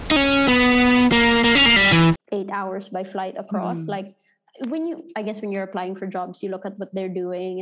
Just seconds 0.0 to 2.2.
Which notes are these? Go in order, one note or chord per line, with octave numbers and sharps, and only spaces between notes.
D#4
C#4
B3
A#3
A#3
C#4
A#3
G3
E3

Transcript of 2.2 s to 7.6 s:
eight hours by flight across. Mm. Like when you I guess when you're applying for jobs, you look at what they're doing